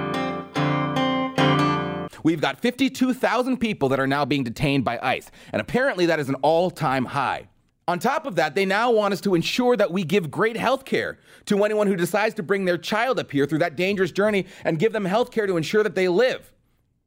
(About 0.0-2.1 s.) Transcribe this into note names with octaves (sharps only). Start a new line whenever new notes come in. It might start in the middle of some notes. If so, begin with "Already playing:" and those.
Already playing: F2 D3 G3
C4
F2 D3 G3 C4
C4
F2 D3 G3 C4
D4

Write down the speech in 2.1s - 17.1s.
We've got 52,000 people that are now being detained by ICE, and apparently that is an all time high. On top of that, they now want us to ensure that we give great health care to anyone who decides to bring their child up here through that dangerous journey and give them health care to ensure that they live.